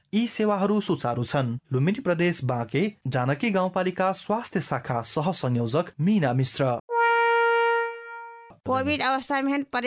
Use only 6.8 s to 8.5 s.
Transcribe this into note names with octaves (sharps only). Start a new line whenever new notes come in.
A#4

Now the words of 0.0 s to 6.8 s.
यी सेवाहरू सुचारू छन्। लुम्बिनी प्रदेश बाँके जानकी गाउँपालिका स्वास्थ्य शाखा सह संयोजक मीना मिश्र।